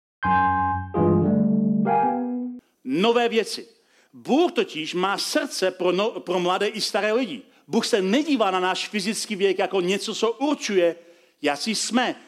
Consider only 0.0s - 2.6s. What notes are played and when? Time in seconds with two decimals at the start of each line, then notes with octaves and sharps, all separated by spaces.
0.23 F#2 G#5 C6 G6
0.94 G2 E3 G#3 F4 G#4
1.22 D3 G3 A3
1.85 G4 A#4 F5 G5 G#5
2.03 B3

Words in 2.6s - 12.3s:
nové věci. Bůh totiž má srdce pro, no, pro mladé i staré lidi. Bůh se nedívá na náš fyzický věk jako něco, co určuje, jaký jsme.